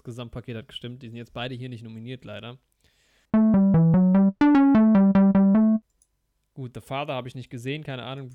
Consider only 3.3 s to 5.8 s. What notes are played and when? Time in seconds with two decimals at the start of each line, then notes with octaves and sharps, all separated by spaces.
3.34 A3
3.54 G3
3.74 E3
3.94 F#3
4.14 G3
4.41 D4
4.55 C#4
4.75 A3
4.95 G3
5.15 G3
5.35 G3
5.55 A3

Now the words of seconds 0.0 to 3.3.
Gesamtpaket hat gestimmt. Die sind jetzt beide hier nicht nominiert, leider.